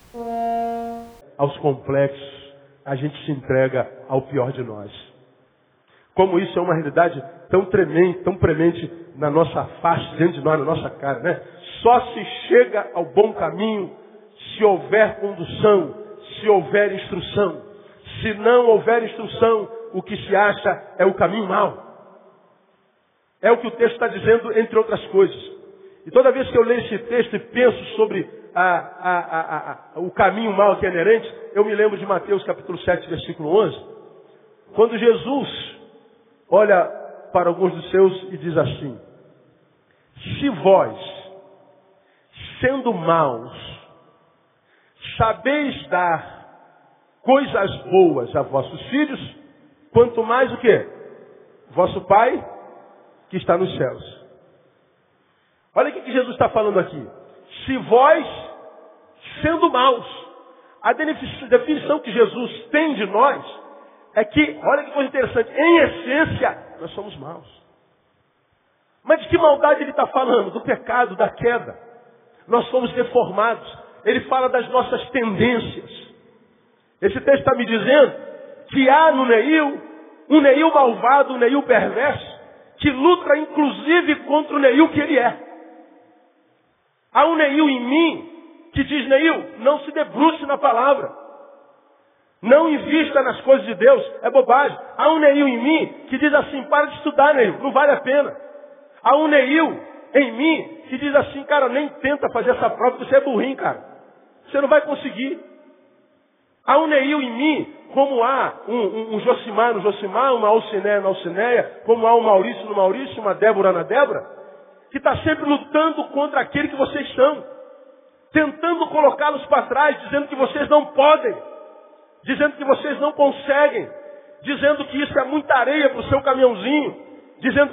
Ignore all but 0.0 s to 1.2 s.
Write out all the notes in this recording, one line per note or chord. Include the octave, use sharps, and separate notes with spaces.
A#3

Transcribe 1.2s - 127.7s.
aos complexos. A gente se entrega ao pior de nós. Como isso é uma realidade tão tremenda, tão premente na nossa face, dentro de nós, na nossa cara, né? Só se chega ao bom caminho se houver condução, se houver instrução. Se não houver instrução, o que se acha é o caminho mau. É o que o texto está dizendo, entre outras coisas. E toda vez que eu leio esse texto e penso sobre a, a, a, o caminho mau que é inerente, eu me lembro de Mateus capítulo 7, versículo 11, quando Jesus olha para alguns dos seus e diz assim, se vós, sendo maus, sabeis dar coisas boas a vossos filhos, quanto mais o que? Vosso Pai que está nos céus. Olha o que Jesus está falando aqui. Se vós, sendo maus, a definição que Jesus tem de nós é que, olha que coisa interessante, em essência, nós somos maus. Mas de que maldade ele está falando? Do pecado, da queda. Nós somos deformados. Ele fala das nossas tendências. Esse texto está me dizendo que há no Neil um Neil malvado, um Neil perverso, que luta inclusive contra o Neil que ele é. Há um Neil em mim que diz, Neil, não se debruce na palavra. Não invista nas coisas de Deus, é bobagem. Há um Neil em mim que diz assim, para de estudar, Neil, não vale a pena. Há um Neil em mim que diz assim, cara, nem tenta fazer essa prova, você é burrinho, cara. Você não vai conseguir. Há um Neil em mim, como há um, um, um Josimar no Josimar, uma Alcinéia na Alcinéia, como há um Maurício no Maurício, uma Débora na Débora, que está sempre lutando contra aquele que vocês são. Tentando colocá-los para trás, dizendo que vocês não podem, dizendo que vocês não conseguem, dizendo que isso é muita areia para o seu caminhãozinho, dizendo